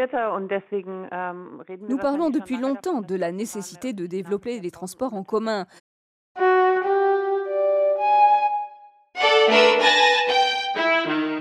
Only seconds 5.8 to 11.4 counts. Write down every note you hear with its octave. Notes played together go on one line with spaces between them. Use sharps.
F#4
G4
D5
G#5
A4 D5 F#5
A3 D4 A#4 B4 E6
B4 G#5 A5 A6 A#6
G5
E4
D#3